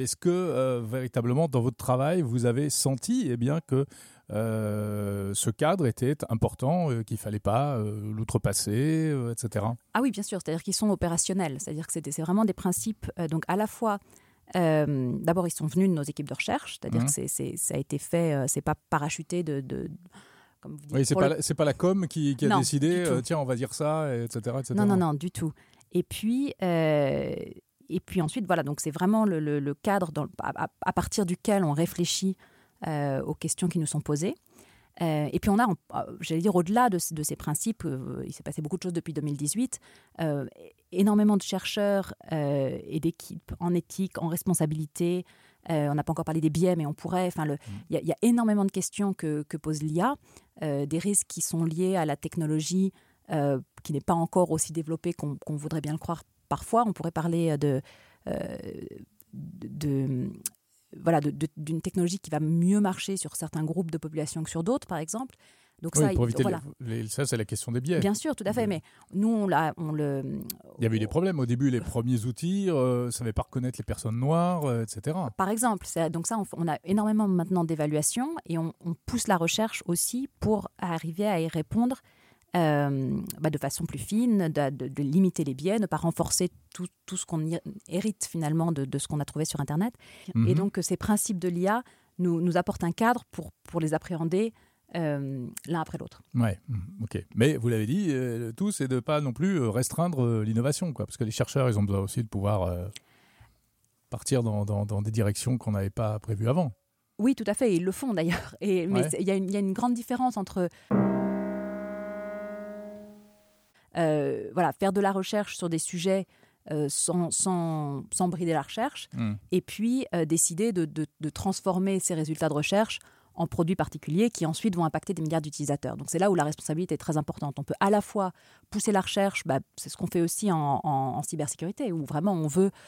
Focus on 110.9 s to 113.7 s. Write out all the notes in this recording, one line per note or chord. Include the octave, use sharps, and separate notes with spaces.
C2 G3 G#3